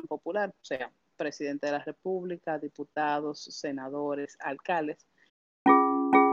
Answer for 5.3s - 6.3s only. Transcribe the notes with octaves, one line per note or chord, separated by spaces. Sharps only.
C#4 F4 G#4
C#4 F4 G#4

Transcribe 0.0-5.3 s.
popular, o sea, presidente de la República, diputados, senadores, alcaldes,